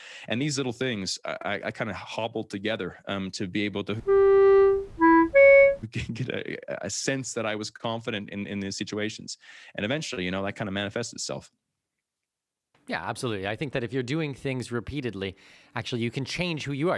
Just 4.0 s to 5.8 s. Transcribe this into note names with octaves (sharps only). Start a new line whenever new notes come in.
G4
E4
C#5